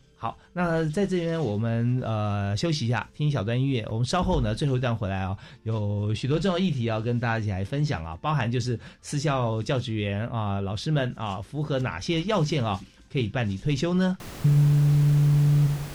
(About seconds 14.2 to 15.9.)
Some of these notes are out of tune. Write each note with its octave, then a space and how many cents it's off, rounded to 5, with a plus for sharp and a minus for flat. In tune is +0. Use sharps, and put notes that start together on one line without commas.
D3 -15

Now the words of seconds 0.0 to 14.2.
好，那在这边我们呃休息一下，听一小段音乐。我们稍后呢最后一段回来啊，有许多重要议题要跟大家一起来分享啊，包含就是私校教职员啊，老师们啊，符合哪些要件啊，可以办理退休呢？